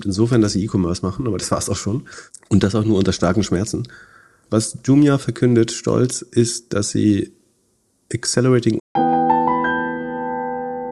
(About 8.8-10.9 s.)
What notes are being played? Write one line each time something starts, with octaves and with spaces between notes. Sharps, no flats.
E3 B3 G5
G5
A5
B5
G6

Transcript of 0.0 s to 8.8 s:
insofern, dass sie E-Commerce machen, aber das war es auch schon. Und das auch nur unter starken Schmerzen. Was Jumia verkündet stolz ist, dass sie Accelerating